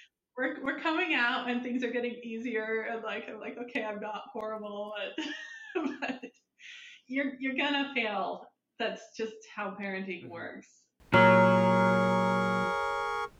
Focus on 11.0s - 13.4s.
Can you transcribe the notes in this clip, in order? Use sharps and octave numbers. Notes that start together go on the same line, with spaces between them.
A#2 F#3 G#4 A#4 C#5 A#5 C#6 F6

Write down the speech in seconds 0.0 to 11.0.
we're, we're coming out and things are getting easier. And like, I'm like, okay, I'm not horrible. But, but you're, you're going to fail. That's just how parenting mm-hmm. works